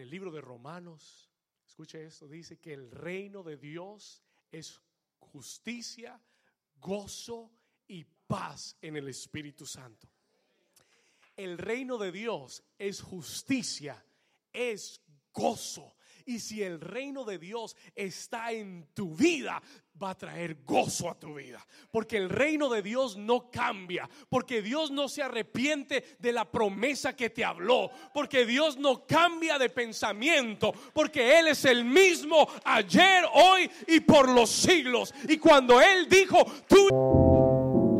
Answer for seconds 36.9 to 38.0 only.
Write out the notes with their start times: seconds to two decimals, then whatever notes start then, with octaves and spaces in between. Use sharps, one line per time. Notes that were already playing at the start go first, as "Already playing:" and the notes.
Already playing: C3
37.10 F1 E2 C#3 E3
37.74 A2 F#3 A#3 C#4 E4